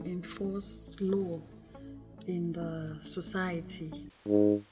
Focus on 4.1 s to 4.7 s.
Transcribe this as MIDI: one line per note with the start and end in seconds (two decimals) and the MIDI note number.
4.28 4.54 44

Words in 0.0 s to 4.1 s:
enforce law in the society,